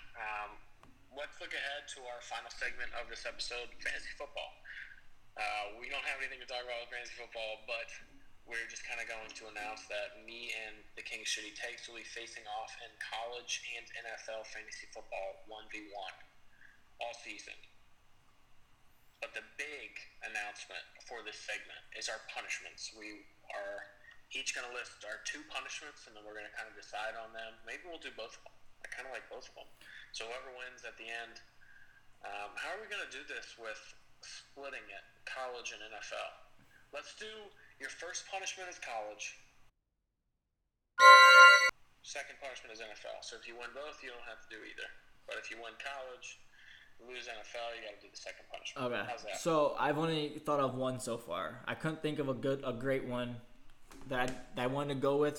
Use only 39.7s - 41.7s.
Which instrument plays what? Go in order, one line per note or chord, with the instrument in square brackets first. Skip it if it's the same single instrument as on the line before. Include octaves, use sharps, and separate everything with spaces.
[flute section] C5 D5 C6 [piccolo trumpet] F6 [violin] B6 C#7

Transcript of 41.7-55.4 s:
second punishment is NFL. So if you win both, you don't have to do either. But if you win college, lose NFL, you got to do the second punishment. Okay. So I've only thought of one so far. I couldn't think of a good, a great one that I, that I wanted to go with.